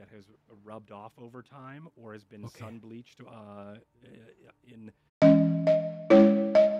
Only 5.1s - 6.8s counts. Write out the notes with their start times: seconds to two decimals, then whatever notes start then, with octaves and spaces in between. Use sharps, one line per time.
5.22 E3 G#3 C#4 D#5
5.67 D#5
6.10 G#3 C#4 E4 C#5
6.55 D#5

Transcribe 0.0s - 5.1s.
that has rubbed off over time, or has been Okay. sun bleached uh, in